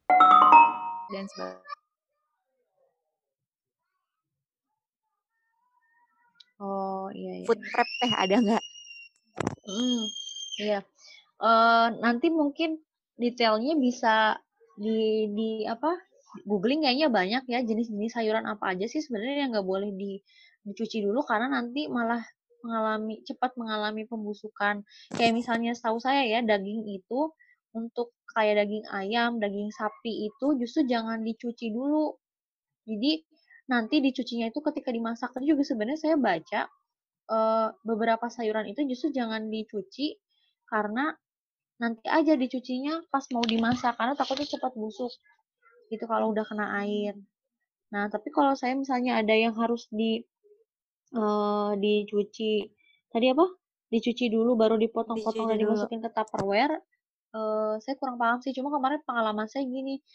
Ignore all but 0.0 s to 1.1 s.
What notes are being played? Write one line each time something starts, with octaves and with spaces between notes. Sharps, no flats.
F#5
E6
D#6
C6
A#5